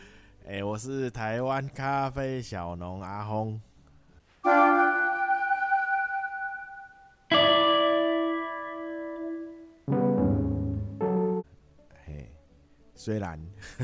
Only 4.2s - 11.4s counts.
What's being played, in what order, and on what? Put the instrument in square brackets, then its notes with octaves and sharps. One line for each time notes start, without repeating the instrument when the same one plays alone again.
[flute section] D4 F4 G5 D6
G5 F#6
[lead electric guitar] E4 D5
[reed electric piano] C#3 G3 B3
D#2 G#2 C#4
F#3 A4